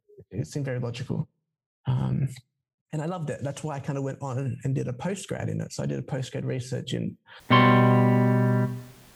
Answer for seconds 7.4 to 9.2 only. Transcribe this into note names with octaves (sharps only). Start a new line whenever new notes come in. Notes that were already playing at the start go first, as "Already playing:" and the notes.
B2 G3 C#5 C6